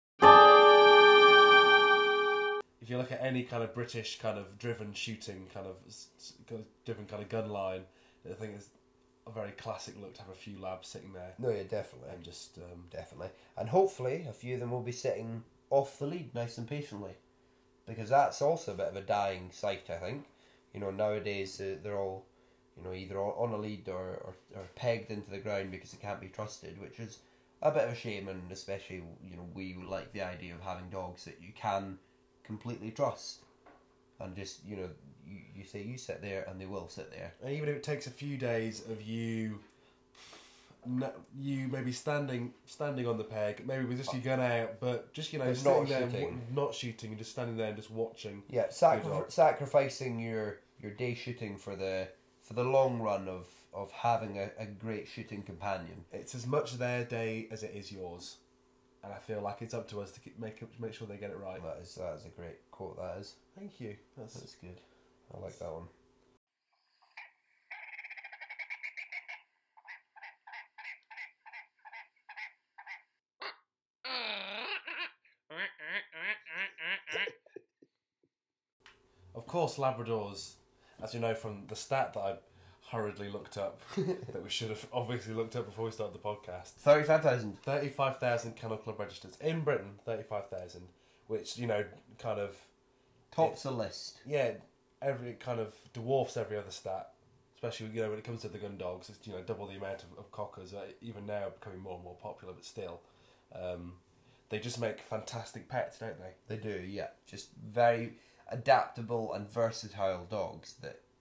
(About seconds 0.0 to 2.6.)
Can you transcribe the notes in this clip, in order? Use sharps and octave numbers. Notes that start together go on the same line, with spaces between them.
G#4 D5 G5 A5 D6